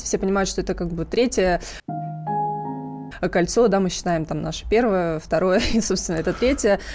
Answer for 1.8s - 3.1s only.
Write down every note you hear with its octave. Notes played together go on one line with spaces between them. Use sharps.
D#3 F5
G#3 G#5
C4 A#5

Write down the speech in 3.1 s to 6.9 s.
кольцо, да, мы считаем там наше первое, второе, и, собственно, это третье.